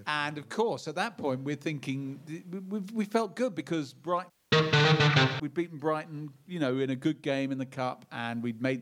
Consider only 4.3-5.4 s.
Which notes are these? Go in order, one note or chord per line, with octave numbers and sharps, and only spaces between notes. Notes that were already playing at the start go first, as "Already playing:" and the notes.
D#3
D3
D#3
D3
C3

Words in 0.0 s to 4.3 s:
And of course, at that point, we're thinking we, we, we felt good because Bright,